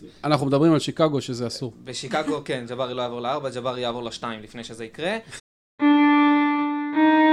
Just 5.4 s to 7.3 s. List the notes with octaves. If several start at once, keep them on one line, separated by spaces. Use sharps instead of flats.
D4
D#4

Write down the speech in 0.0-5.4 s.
אנחנו מדברים על שיקגו שזה אסור. בשיקגו, כן, ג'בארי לא יעבור לארבע, ג'בארי יעבור לשתיים לפני שזה יקרה,